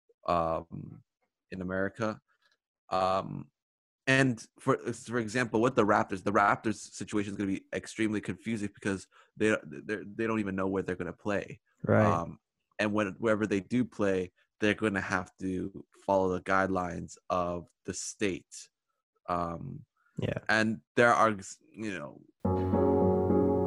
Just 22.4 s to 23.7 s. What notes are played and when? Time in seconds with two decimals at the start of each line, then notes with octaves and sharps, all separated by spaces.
22.45 F#2
22.73 F#3 C#4 G#4
23.01 F#2
23.30 F#3 C#4 G#4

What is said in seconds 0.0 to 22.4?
um, in America. Um, and for for example, with the Raptors, the Raptors situation is going to be extremely confusing because they they they don't even know where they're going to play. right Um, and when wherever they do play, they're going to have to follow the guidelines of the state. Um, yeah and there are you know